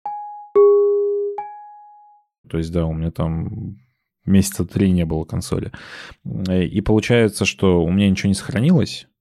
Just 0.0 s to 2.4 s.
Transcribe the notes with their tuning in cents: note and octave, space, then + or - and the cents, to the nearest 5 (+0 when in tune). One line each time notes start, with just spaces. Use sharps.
G#5 +0
G#4 -35
G#5 +5